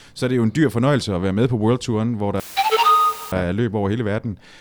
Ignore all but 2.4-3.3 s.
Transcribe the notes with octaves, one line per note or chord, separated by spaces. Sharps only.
G5
A5
A4
A#5
D#6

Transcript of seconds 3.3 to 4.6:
er løb over hele verden.